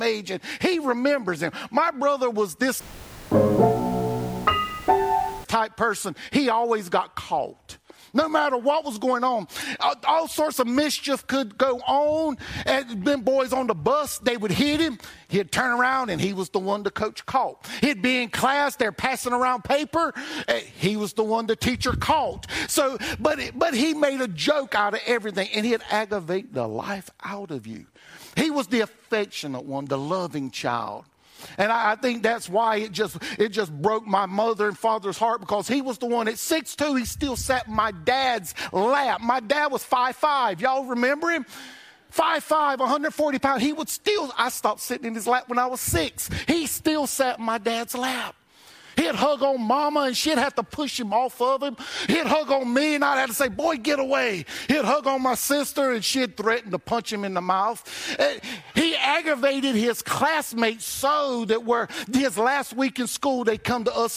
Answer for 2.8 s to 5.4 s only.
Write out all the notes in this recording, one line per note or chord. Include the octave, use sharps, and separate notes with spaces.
G#2 C#3 G#3 A3 C5 C#5
B1 A4 F5
D#6 B6 F7
G4 F#5 G5 A5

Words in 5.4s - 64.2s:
type person. He always got caught. No matter what was going on. All, sorts of mischief could go on. And then boys on the bus, they would hit him. He'd turn around and he was the one the coach caught. He'd be in class, they're passing around paper. He was the one the teacher caught. So, but, but he made a joke out of everything and he'd aggravate the life out of you. He was the affectionate one, the loving child. And I, I, think that's why it just it just broke my mother and father's heart because he was the one at six two. He still sat in my dad's lap. My dad was five five. Y'all remember him? Five five, 140 pounds. He would still. I stopped sitting in his lap when I was six. He still sat in my dad's lap. He'd hug on mama and she'd have to push him off of him. He'd hug on me and I'd have to say, boy, get away. He'd hug on my sister and she'd threaten to punch him in the mouth. Uh, he aggravated his classmates so that where his last week in school, they'd come to us